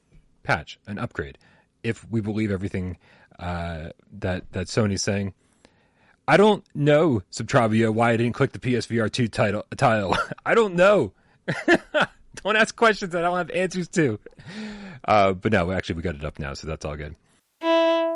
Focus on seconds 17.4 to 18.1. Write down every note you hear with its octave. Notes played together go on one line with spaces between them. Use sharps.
E4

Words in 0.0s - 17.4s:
patch, an upgrade. If we believe everything uh, that that Sony's saying, I don't know Subtravia why I didn't click the PSVR two title tile. I don't know. don't ask questions that I don't have answers to. Uh, but no, actually, we got it up now, so that's all good.